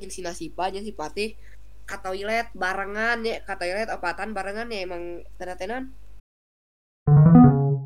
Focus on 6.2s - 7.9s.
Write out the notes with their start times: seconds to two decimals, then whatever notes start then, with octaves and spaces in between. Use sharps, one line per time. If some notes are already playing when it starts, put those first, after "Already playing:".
7.07 D3
7.17 D#3
7.26 E3
7.35 B3
7.44 C#3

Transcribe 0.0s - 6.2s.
jeung si Nasipa jeung si Patih ke toilet barengan ya ke toilet opatan barengan ya emang tenan